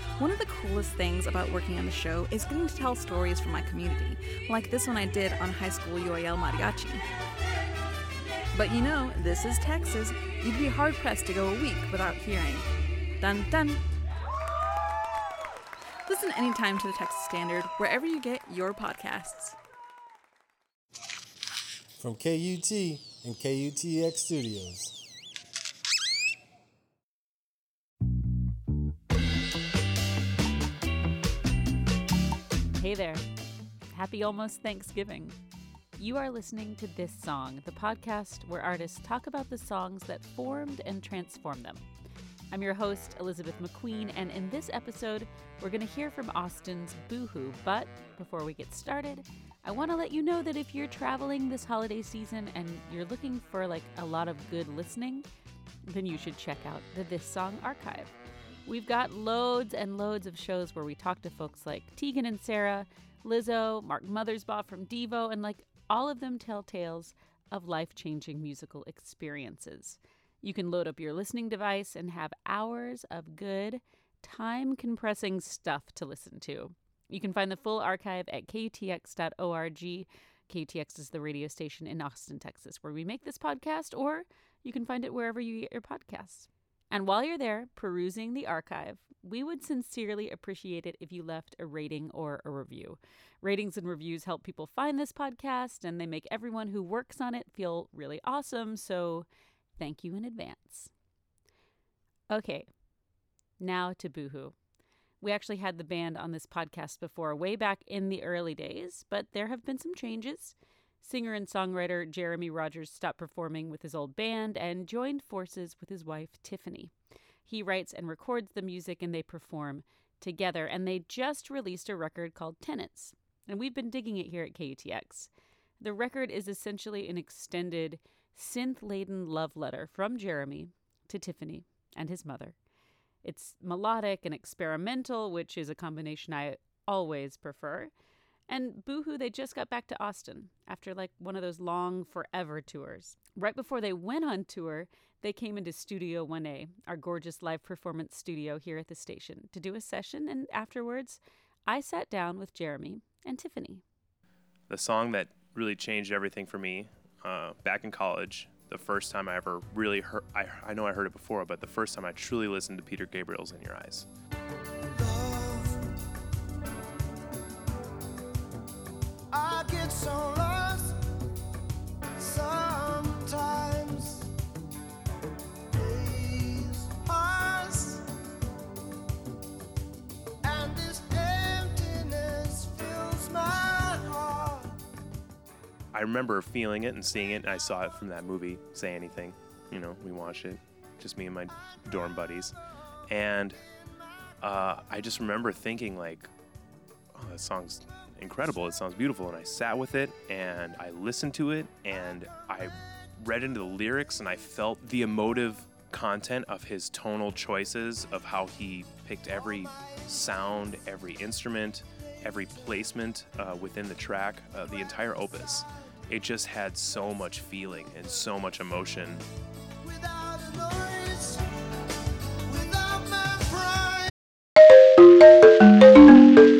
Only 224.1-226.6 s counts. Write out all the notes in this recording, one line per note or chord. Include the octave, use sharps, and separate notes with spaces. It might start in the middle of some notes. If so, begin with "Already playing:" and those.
D#5
C5
F4
D#5
A4
G#3
C5
D4
B3
A4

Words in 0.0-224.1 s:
One of the coolest things about working on the show is getting to tell stories from my community, like this one I did on high school UIL mariachi. But you know, this is Texas. You'd be hard pressed to go a week without hearing. Dun dun. Listen anytime to the Texas Standard, wherever you get your podcasts. From KUT and KUTX Studios. Hey there. Happy almost Thanksgiving. You are listening to This Song, the podcast where artists talk about the songs that formed and transformed them. I'm your host, Elizabeth McQueen, and in this episode, we're going to hear from Austin's BUHU. But before we get started, I want to let you know that if you're traveling this holiday season and you're looking for like a lot of good listening, then you should check out the This Song archive. We've got loads and loads of shows where we talk to folks like Tegan and Sara, Lizzo, Mark Mothersbaugh from Devo, and like all of them tell tales of life changing musical experiences. You can load up your listening device and have hours of good, time compressing stuff to listen to. You can find the full archive at kutx.org. KUTX is the radio station in Austin, Texas, where we make this podcast, or you can find it wherever you get your podcasts. And while you're there perusing the archive, we would sincerely appreciate it if you left a rating or a review. Ratings and reviews help people find this podcast and they make everyone who works on it feel really awesome. So thank you in advance. Okay, now to BUHU. We actually had the band on this podcast before, way back in the early days, but there have been some changes. Singer and songwriter Jeremy Rogers stopped performing with his old band and joined forces with his wife, Tiffany. He writes and records the music and they perform together, and they just released a record called Tenets. And we've been digging it here at KUTX. The record is essentially an extended, synth laden love letter from Jeremy to Tiffany and his mother. It's melodic and experimental, which is a combination I always prefer. And BUHU, they just got back to Austin after like one of those long forever tours. Right before they went on tour, they came into Studio 1A, our gorgeous live performance studio here at the station, to do a session. And afterwards, I sat down with Jeremy and Tiffany. The song that really changed everything for me uh, back in college, the first time I ever really heard, I, I know I heard it before, but the first time I truly listened to Peter Gabriel's In Your Eyes. I get so lost sometimes. Days pass, and this emptiness fills my heart. I remember feeling it and seeing it, and I saw it from that movie, Say Anything. You know, we watched it, just me and my dorm buddies. And uh, I just remember thinking, like, oh, that song's incredible. It sounds beautiful. And I sat with it and I listened to it and I read into the lyrics and I felt the emotive content of his tonal choices, of how he picked every sound, every instrument, every placement uh, within the track, uh, the entire opus. It just had so much feeling and so much emotion.